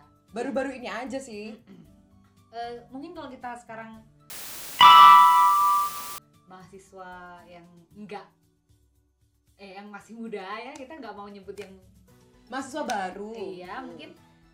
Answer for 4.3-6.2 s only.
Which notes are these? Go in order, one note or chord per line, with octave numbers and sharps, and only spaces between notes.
B5 D6 E6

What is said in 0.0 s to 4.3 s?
Baru-baru ini aja sih. eh, mungkin kalau kita sekarang